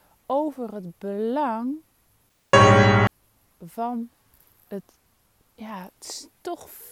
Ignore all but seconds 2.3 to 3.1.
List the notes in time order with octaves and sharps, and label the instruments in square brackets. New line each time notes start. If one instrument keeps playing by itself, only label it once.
[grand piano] A#1 G#2 G3 C#5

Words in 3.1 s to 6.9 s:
van het, ja, het toch